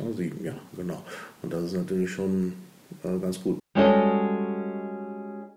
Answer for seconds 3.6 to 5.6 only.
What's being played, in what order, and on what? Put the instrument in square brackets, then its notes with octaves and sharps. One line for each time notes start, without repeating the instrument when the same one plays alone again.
[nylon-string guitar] G3 G#3 C#4 F#4 A4 D#5